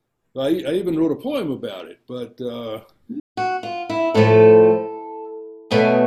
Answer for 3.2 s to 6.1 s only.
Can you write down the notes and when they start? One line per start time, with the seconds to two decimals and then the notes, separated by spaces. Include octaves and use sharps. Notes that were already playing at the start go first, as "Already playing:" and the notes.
3.37 F#4
3.63 F4
3.89 E4
4.14 A2 F3 A3 A4
5.71 B2 F#3 A3 G#4